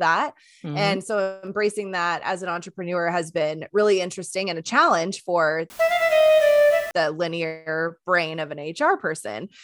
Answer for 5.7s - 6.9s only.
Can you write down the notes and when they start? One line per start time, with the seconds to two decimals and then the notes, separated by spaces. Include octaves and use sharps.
5.79 E5
5.90 F5
6.00 E5
6.10 D#5
6.41 D5
6.72 E5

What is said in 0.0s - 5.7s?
that. Mm-hmm. And so embracing that as an entrepreneur has been really interesting and a challenge for